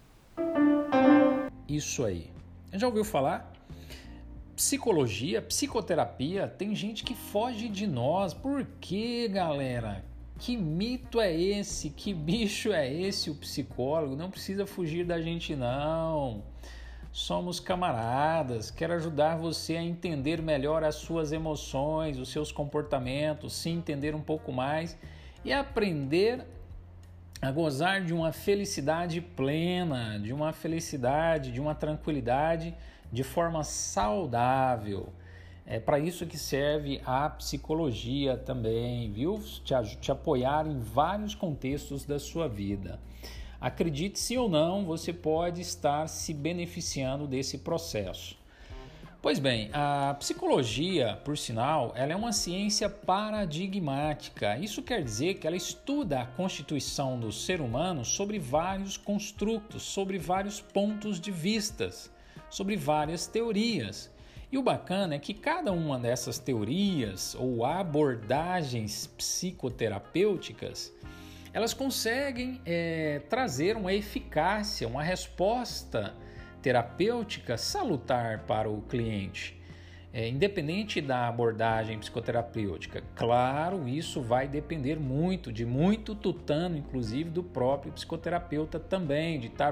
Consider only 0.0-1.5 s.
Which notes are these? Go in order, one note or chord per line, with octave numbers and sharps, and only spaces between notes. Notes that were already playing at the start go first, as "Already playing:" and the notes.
E4
D4
C4
D4
C4